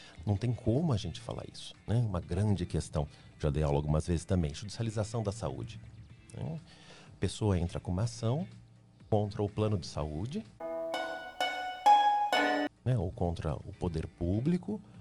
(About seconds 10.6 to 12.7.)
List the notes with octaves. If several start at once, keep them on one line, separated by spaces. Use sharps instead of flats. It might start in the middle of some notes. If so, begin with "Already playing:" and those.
Already playing: E3 B3
F#5
F#5
G#5
D3 G#3 B3 F#5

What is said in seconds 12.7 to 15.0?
né? Ou contra o poder público